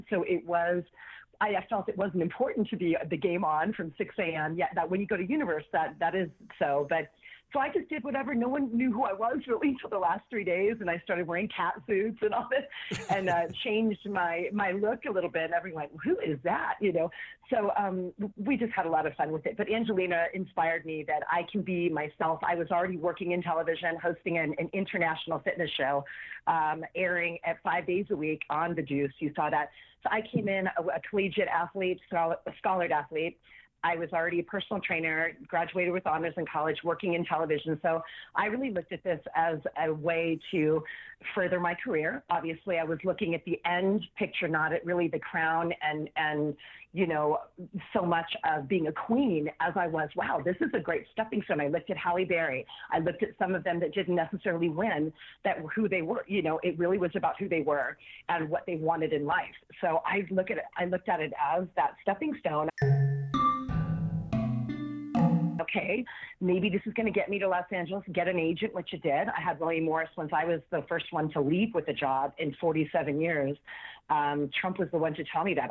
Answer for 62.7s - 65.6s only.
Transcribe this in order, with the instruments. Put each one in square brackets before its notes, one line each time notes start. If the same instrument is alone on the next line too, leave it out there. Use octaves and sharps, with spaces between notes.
[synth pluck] C#3 A6
[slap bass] C4 [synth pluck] D6
[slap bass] D#1 G#1 E3
[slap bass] B2 [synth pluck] A3
[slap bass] D4
[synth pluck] E3 F3 A#3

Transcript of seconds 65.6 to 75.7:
Okay, maybe this is going to get me to Los Angeles, get an agent, which it did. I had William Morris once I was the first one to leave with a job in 47 years. Um, Trump was the one to tell me that.